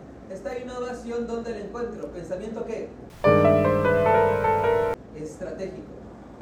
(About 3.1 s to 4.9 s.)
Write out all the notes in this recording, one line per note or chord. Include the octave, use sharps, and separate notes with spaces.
G2 D#3 G#3 D5
E5
C5
B4
A4
A#4
A4
A#4